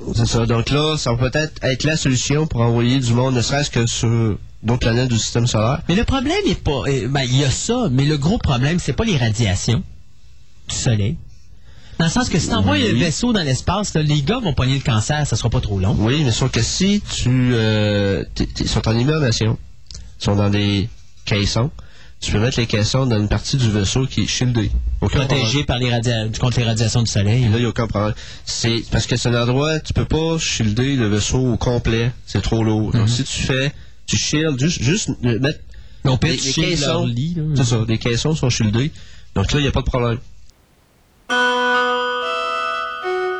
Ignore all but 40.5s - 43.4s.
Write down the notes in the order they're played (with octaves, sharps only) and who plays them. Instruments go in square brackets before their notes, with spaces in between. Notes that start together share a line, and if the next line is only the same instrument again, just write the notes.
[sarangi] B3 [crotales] D6 F#6 G7
[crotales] D#6
[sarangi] E5
F#4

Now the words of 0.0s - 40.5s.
C'est ça. Donc là, ça va peut-être être la solution pour envoyer du monde, ne serait-ce que sur d'autres planètes du système solaire. Mais le problème est pas. euh, Ben, il y a ça, mais le gros problème, c'est pas les radiations du soleil. Dans le sens que si t'envoies un vaisseau dans l'espace, là, les gars vont pogner le cancer, ça sera pas trop long. Oui, mais sauf que si tu... Euh, t'es- t'es- ils sont en hibernation, ils sont dans des caissons, tu peux mettre les caissons dans une partie du vaisseau qui est shieldée. Aucun Protégés par les radia- contre les radiations du soleil. Et là, il n'y a aucun problème. C'est parce que c'est un endroit, tu peux pas shielder le vaisseau au complet. C'est trop lourd. Mhm. Donc, si tu fais, tu shields, juste, juste mettre. Mais on peut les, les caissons. lit, là. C'est ça, les caissons sont shieldés. Donc là, il n'y a pas de problème.